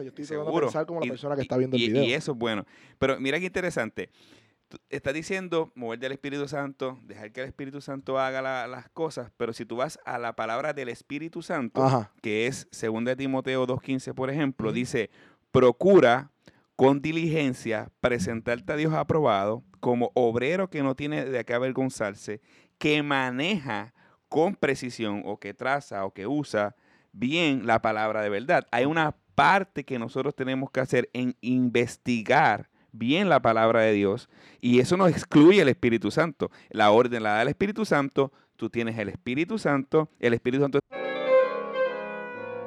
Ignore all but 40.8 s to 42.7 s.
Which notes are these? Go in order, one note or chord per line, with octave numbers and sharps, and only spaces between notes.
D#3 F#3 A3 C4 C#5
C#5
D5
C5
F3 G#3 C#4 B4
A#4
A#4
C5
F3 G#3 C#4 B4
A2 F3 A#3 C#4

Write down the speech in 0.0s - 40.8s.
Yo estoy de pensar como la persona que está viendo el video. Y eso es bueno. Pero mira qué interesante está diciendo mover del Espíritu Santo, dejar que el Espíritu Santo haga las cosas, pero si tú vas a la palabra del Espíritu Santo, que es 2 Timoteo 2.15, por ejemplo, dice, procura con diligencia presentarte a Dios aprobado como obrero que no tiene de qué avergonzarse, que maneja con precisión o que traza o que usa bien la palabra de verdad. Hay una parte que nosotros tenemos que hacer en investigar bien la palabra de Dios y eso no excluye el Espíritu Santo. La orden la da el Espíritu Santo, tú tienes el Espíritu Santo, el Espíritu Santo